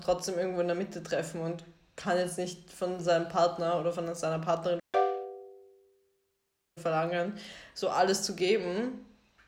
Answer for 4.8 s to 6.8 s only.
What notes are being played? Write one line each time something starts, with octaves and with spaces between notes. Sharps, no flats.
G4 B4 D5 F5 F#5 D6